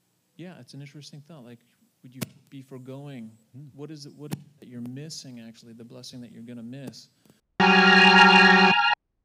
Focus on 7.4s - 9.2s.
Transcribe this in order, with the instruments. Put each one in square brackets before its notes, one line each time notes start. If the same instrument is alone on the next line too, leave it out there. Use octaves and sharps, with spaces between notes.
[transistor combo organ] F#3 G3 [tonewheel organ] G#5 A#5 F6